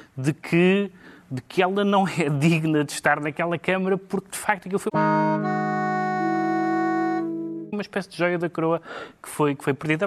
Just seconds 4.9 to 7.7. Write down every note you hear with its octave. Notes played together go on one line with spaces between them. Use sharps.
D#3 G#3 D#4
F#4
E4